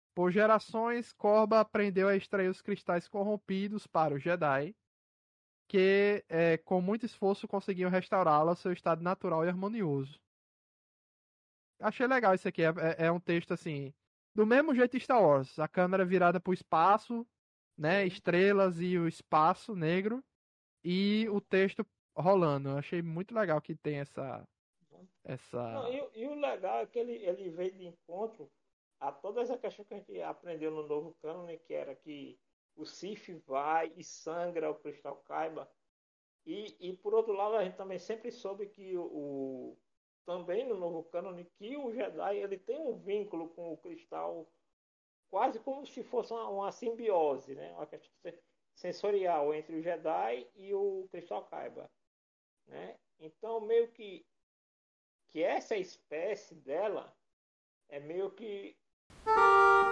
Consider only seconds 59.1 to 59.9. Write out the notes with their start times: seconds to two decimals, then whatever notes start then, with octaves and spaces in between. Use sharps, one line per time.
59.27 A4
59.36 G4 A#4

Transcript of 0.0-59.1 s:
Por gerações, Corba aprendeu a extrair os cristais corrompidos para o Jedi, que é, com muito esforço conseguiam restaurá-lo ao seu estado natural e harmonioso. Achei legal isso aqui. É, é, é um texto assim. Do mesmo jeito Star Wars. A câmera virada para o espaço, né? Estrelas e o espaço negro. E o texto rolando. Eu achei muito legal que tem essa. essa... Não, e, e, o legal é que ele, ele veio de encontro a toda essa questão que a gente aprendeu no novo cânone, que era que o Sif vai e sangra o cristal Kaiba. E, e por outro lado, a gente também sempre soube que o também no novo cânone que o Jedi ele tem um vínculo com o cristal quase como se fosse uma, uma simbiose, né? Uma questão sensorial entre o Jedi e o cristal Kaiba, né? Então meio que que essa espécie dela é meio que